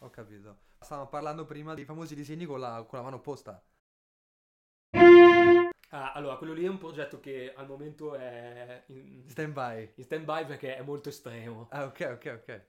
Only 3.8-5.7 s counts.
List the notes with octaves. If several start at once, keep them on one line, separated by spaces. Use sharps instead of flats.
F4